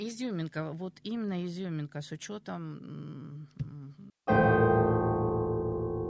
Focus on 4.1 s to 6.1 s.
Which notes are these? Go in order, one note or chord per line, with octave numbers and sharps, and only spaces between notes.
D#1 A1 A3 C5 G5 D#6